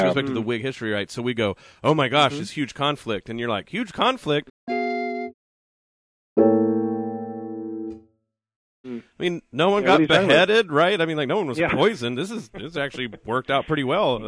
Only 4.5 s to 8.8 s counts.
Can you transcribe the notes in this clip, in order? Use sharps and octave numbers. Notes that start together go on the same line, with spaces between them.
B3 F#4 G#4 F5
A2 A#3 A4 C#5 G5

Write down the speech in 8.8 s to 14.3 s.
I mean, no one Yeah, got you talking about? beheaded, right? I mean, like no one was Yeah. poisoned. This is this actually worked out pretty well.